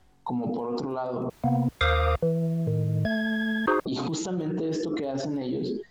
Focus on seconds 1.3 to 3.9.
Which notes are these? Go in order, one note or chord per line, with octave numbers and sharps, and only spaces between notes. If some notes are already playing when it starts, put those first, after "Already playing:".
C3 A#3 B3
D#2 A#4 C5 F5 D6 D#6
E3
A2 D#3
A3 G#6
D#4 F#4 G#4 C5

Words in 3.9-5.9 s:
Y justamente esto que hacen ellos